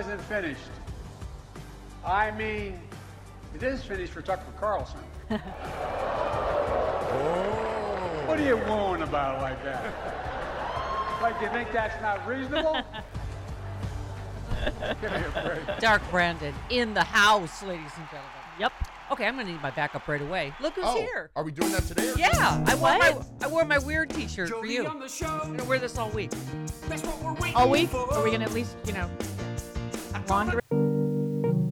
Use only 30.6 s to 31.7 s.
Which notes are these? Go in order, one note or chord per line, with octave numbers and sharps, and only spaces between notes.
D3 G3 B3 D4 A#4
C3 D#3 F#3 A#4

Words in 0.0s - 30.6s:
isn't finished. I mean, it is finished for Tucker Carlson. Oh. What are you wooing about like that? Like you think that's not reasonable? Give me a break. Dark Brandon in the house, ladies and gentlemen. Yep. Okay, I'm gonna need my backup right away. Look who's Oh, here. are we doing that today? Or Yeah, I wore my What? I wore my weird T-shirt for you. on the show. I'm gonna wear this all week. That's what we're waiting All week? for. Are we gonna at least, you know, launder